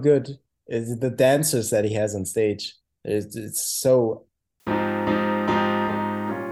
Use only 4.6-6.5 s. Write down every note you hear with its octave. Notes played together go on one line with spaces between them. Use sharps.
G#2 F3 C4 D#4 G4
G#2 F3 C4 D#4 G4
G#2 F3 C4 D#4 G4
G#2 F3 C4 D#4 G4
A#2 G3 C#4 F4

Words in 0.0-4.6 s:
good. It's the dancers that he has on stage. It's, it's so